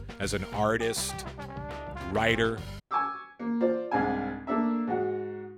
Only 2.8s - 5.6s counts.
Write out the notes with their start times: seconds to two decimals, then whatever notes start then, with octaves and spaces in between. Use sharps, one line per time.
2.91 G#5 C#6 D6 E6
3.39 A#3
3.60 F4 C5 D5
3.91 C2 G#2 D4 F5 G#5
4.47 A3 A#3 D4 E5
4.87 G#2 F#4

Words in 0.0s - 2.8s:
as an artist, writer,